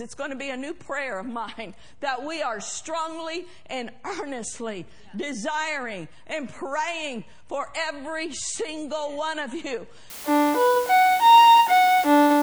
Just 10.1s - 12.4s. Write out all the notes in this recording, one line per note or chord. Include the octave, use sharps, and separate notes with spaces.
D4
B4
F#5
A#5
F#5
D4